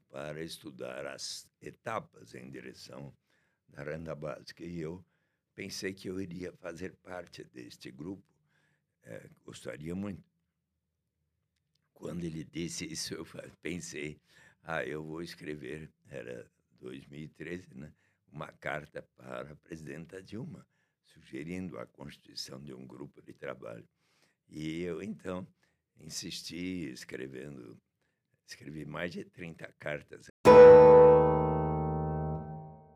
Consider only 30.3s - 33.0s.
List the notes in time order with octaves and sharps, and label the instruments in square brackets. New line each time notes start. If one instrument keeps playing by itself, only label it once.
[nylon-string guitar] D#2 A3 B4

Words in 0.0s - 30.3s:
para estudar as etapas em direção da renda básica. E eu pensei que eu iria fazer parte deste grupo. É, gostaria muito. Quando ele disse isso, eu pensei, ah, eu vou escrever. Era 2013, né, uma carta para a presidenta Dilma sugerindo a constituição de um grupo de trabalho. E eu, então, insisti, escrevendo, escrevi mais de 30 cartas